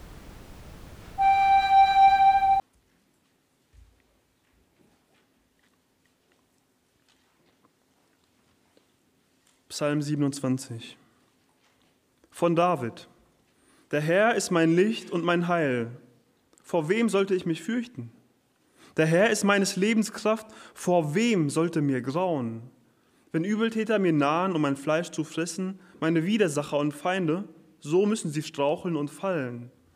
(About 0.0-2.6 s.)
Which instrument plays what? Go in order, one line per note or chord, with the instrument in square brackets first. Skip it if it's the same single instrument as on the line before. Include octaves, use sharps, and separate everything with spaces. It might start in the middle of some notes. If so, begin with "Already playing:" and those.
[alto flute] G5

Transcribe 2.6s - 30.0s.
Psalm 27 von David. Der Herr ist mein Licht und mein Heil. Vor wem sollte ich mich fürchten? Der Herr ist meines Lebens Kraft. Vor wem sollte mir grauen? Wenn Übeltäter mir nahen, um mein Fleisch zu fressen, meine Widersacher und Feinde, so müssen sie straucheln und fallen.